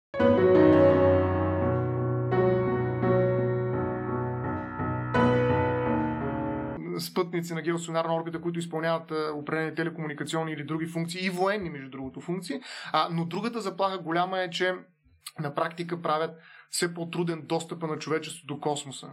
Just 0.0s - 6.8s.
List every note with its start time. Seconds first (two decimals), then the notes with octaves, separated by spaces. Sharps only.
0.14 C#5
0.19 G#1 B3 B4
0.37 F#3 F#4
0.55 F#2 D#3 D#4
0.72 C#4
0.90 F#2 C#4
1.26 D#3
1.61 B2
1.97 B2
2.31 C#2 F#3 F#4
2.67 B2
3.02 B2 F#3 F#4
3.38 B2
3.73 B1
4.08 B2
4.44 B1
4.79 B1
5.14 B1 B3 B4
5.50 B1
5.86 D#2
6.21 C#3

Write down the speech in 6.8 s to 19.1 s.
спътници на геостационарна орбита, които изпълняват а, определени телекомуникационни или други функции и военни, между другото, функции. А, но другата заплаха голяма е, че на практика правят все по-труден достъпа на човечеството до космоса.